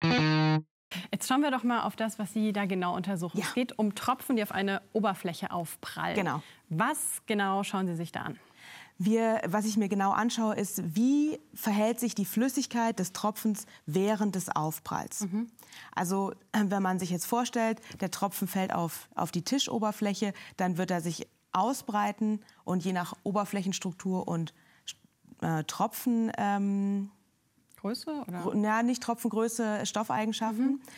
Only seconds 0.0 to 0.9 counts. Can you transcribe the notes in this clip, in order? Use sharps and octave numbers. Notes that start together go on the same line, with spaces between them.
E3
B3
D#3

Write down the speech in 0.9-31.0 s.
Jetzt schauen wir doch mal auf das, was Sie da genau untersuchen. Ja. Es geht um Tropfen, die auf eine Oberfläche aufprallen. Genau. Was genau schauen Sie sich da an? Wir, was ich mir genau anschaue, ist, wie verhält sich die Flüssigkeit des Tropfens während des Aufpralls. Mhm. Also wenn man sich jetzt vorstellt, der Tropfen fällt auf, auf die Tischoberfläche, dann wird er sich ausbreiten und je nach Oberflächenstruktur und äh, Tropfen... Ähm, Größe? Oder? Ja, nicht Tropfengröße, Stoffeigenschaften mhm.